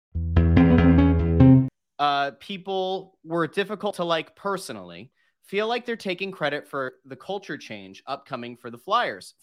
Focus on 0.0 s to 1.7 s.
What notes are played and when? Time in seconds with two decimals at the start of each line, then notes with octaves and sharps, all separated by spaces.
0.15 E2
0.36 E2
0.56 E2 C4
0.70 B3
0.77 E2
0.84 C4
0.98 E2 C#4
1.19 E2
1.40 C3 C4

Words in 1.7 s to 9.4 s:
Uh, people were difficult to like personally. Feel like they're taking credit for the culture change upcoming for the Flyers.